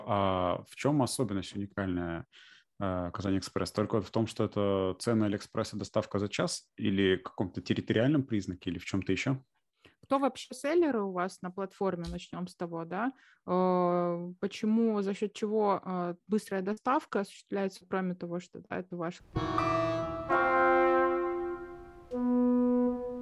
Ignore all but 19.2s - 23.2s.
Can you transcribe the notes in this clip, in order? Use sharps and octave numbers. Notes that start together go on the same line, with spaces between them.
D#2 A#2 D#3 E3 F#4
E5 D6
C4 F4 F5 C#6
B3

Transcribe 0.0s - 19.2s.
А в чем особенность уникальная э, Казань Экспресс? Только в том, что это цена Алиэкспресса доставка за час или каком-то территориальном признаке или в чем-то еще? Кто вообще селлеры у вас на платформе? Начнем с того, да? Э, почему, за счет чего э, быстрая доставка осуществляется, кроме того, что да, это ваша